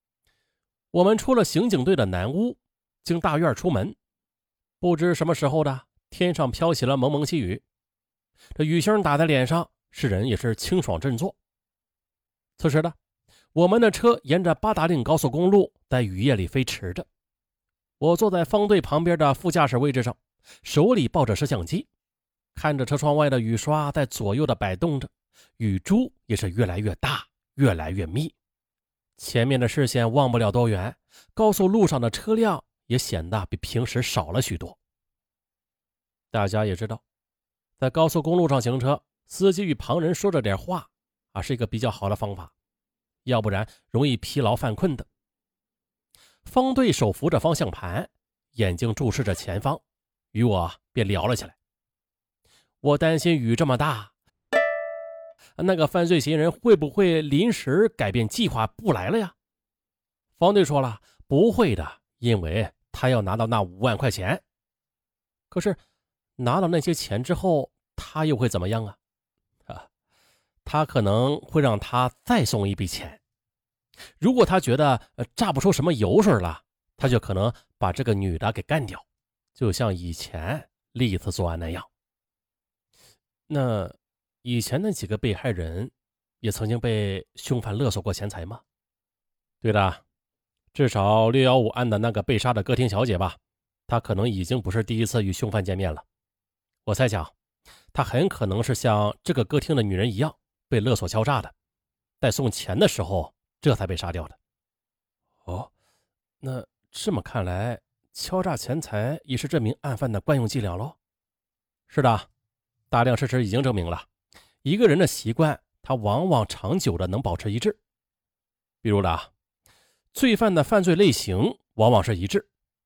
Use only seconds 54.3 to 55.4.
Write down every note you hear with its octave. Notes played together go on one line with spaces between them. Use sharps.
D5 E5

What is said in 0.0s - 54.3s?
我们出了刑警队的南屋，经大院出门。不知什么时候的，天上飘起了蒙蒙细雨，这雨星打在脸上，使人也是清爽振作。此时的我们的车沿着八达岭高速公路在雨夜里飞驰着，我坐在方队旁边的副驾驶位置上，手里抱着摄像机，看着车窗外的雨刷在左右的摆动着，雨珠也是越来越大，越来越密，前面的视线望不了多远，高速路上的车辆。也显得比平时少了许多。大家也知道，在高速公路上行车，司机与旁人说着点话啊，是一个比较好的方法，要不然容易疲劳犯困的。方队手扶着方向盘，眼睛注视着前方，与我便聊了起来。我担心雨这么大，